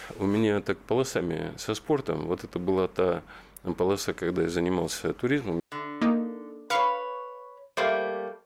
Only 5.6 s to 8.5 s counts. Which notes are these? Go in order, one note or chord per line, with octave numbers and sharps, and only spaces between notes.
D3
A#3 D#4
B4 C#5 F5 C#6
G3 A3 A#3 C5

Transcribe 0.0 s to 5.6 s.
У меня так полосами со спортом. Вот это была та полоса, когда я занимался туризмом.